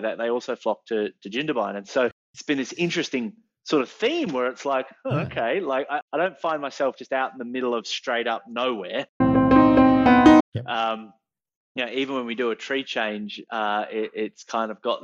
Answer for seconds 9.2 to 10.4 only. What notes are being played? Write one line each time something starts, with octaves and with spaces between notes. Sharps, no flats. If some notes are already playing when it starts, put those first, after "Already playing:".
Already playing: B1 A2 E3 C4
C4
C4
D#4
C4
B3
D#4